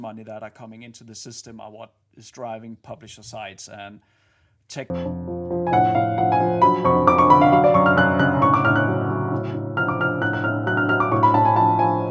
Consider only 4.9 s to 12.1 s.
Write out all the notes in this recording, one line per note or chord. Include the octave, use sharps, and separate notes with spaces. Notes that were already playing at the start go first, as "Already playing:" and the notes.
Already playing: F2
F2
F3
F3
G#5
A2 F#5
A2 F5
F3 F#5
G#5
F3
F#3 B5
F2 C#6
F2 D6
C#6
D3 B5
F5
F#3 F5
D5
F#2 C#6
F6
F#2 F#6
C#3 F#6
A2 C#6
D6
A2 F6
F#6
F#3
F#3
A2
A2
F3 F6
D6
F3 F6
A2 F#6
F#6
A2 F6
F#3 F#6
F6
F#3 F6
D6
A2 C#6
B5
A2 A5
G#5
F3 A5
F3 G#5